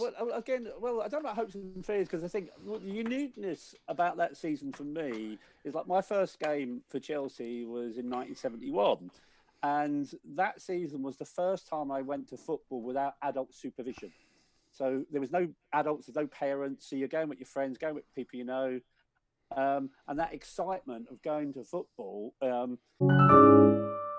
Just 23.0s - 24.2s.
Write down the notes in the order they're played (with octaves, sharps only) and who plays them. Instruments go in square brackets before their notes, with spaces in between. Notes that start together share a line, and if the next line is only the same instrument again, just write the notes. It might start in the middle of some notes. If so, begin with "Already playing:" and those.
Already playing: [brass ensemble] C#3 F#3 C#4 F#4
[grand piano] F#6
E6
[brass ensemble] G#2 G#3 C#4 E4 G#4 [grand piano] D5 D6